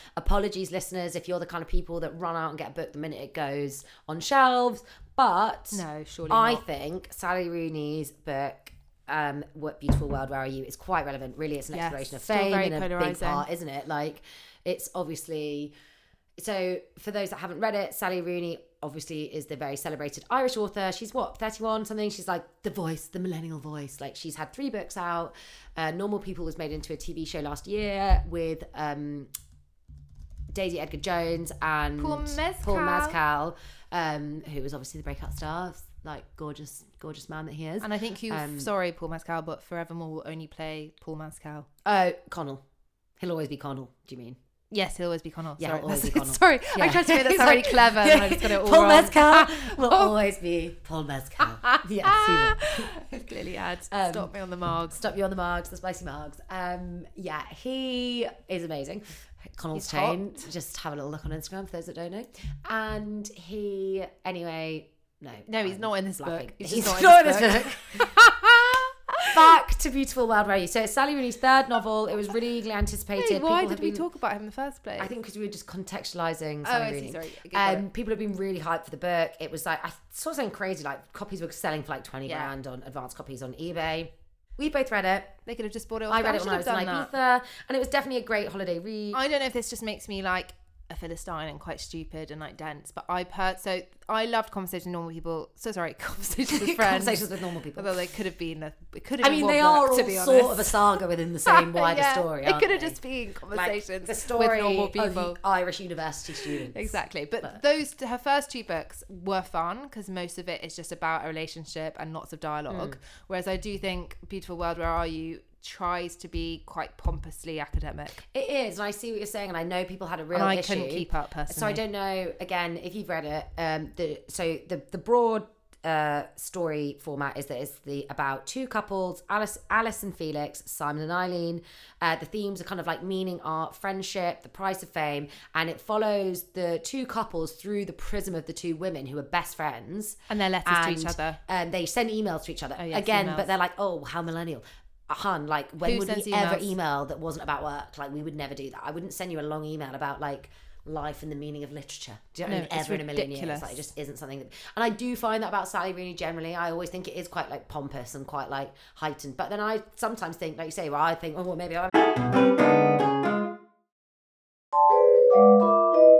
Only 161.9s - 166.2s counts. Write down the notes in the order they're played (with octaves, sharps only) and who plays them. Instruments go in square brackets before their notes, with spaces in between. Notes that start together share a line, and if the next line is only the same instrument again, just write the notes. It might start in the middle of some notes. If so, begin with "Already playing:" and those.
[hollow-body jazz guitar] E4 F#4 G#4 A4
C2 B2
G3 C4 C#4 B4
D3 G#3 A#3 B3 D4 D#4
C#3 G#4
G#3 F4
[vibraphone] D5 G5 A5 C6
G#4 B4 C5 D5
B4 C#5
G#3 B4 D5 F5 F#5 D6
F4 A#4 E5 B5 D6
E4 B4 D#5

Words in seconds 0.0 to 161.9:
Apologies, listeners, if you're the kind of people that run out and get a book the minute it goes on shelves. But No, surely I not. think Sally Rooney's book. Um, what beautiful world where are you? Is quite relevant. Really, it's an Yes, exploration of fame and a big part, isn't it? Like, it's obviously so for those that haven't read it, Sally Rooney obviously is the very celebrated Irish author. She's what, 31 something? She's like the voice, the millennial voice. Like she's had three books out. Uh, Normal People was made into a TV show last year with um, Daisy Edgar Jones and Paul Mescal. Paul Mescal, um, who was obviously the breakout star like gorgeous, gorgeous man that he is. And I think you, Um, sorry, Paul Mescal, but Forevermore will only play Paul Mescal. Oh, Connell. He'll always be Connell. Do you mean? Yes, he'll always be Connell. Yeah, sorry, he'll always be Connell. sorry. Yeah. I tried to make that sound really like- clever, and I just got it all Paul wrong. Mescal will always be Paul Mescal. yes, he will. Clearly had. Um, Stop me on the margs. Stop you on the margs, the spicy margs. Um, yeah, he is amazing. Connell's He's chain. Just have a little look on Instagram for those that don't know. And he, anyway, no, No, he's I'm not in this book. He's He's, not, not in this book. Back to Beautiful World Where Are You? So it's Sally Rooney's third novel. It was really eagerly anticipated. Hey, why People did we been- talk about him in the first place? I think because we were just contextualizing. Oh, Sally see, Rooney. sorry. Okay, Um, people have been really hyped for the book. It was like I saw something crazy. Like copies were selling for like twenty Yeah. grand on advanced copies on eBay. We both read it. they could have just bought it. Off I read it should when I have was in done that. Ibiza, and it was definitely a great holiday read. I don't know if this just makes me like a philistine and quite stupid and like dense, but I per so I loved conversations with normal people. So sorry, conversations with friends. Conversations with normal people. Although they could have been, a, it could have I been mean, they book, are all to be sort honest. of a saga within the same wider Yeah, story. It could have just been like conversations the story with normal people. the Irish university students. Exactly. But, those her first two books were fun because most of it is just about a relationship and lots of dialogue. Hmm. Whereas I do think Beautiful World, Where Are You tries to be quite pompously academic. It is, and I see what you're saying, and I know people had a real And I issue. couldn't keep up personally. So I don't know. Again, if you've read it, um, the so the the broad uh, story format is that it's the about two couples, Alice, Alice and Felix, Simon and Eileen. Uh, the themes are kind of like meaning, art, friendship, the price of fame, and it follows the two couples through the prism of the two women who are best friends. And their letters to each other. And they send emails to each other yes, again, emails. but they're like, oh, how millennial. Hun, like when Who would we ever email that wasn't about work? Like we would never do that. I wouldn't send you a long email about like life and the meaning of literature. Do you know what No, I mean? it's Ever in a million ridiculous. years. Like it just isn't something that and I do find that about Sally Rooney generally. I always think it is quite like pompous and quite like heightened. But then I sometimes think, like you say, well, I think, oh well maybe I'm